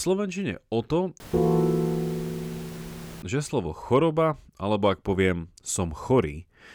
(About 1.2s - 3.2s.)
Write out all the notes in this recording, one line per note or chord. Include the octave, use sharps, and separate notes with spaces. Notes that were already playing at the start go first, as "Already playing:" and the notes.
E3 A#3 F4 F#4 A4 B4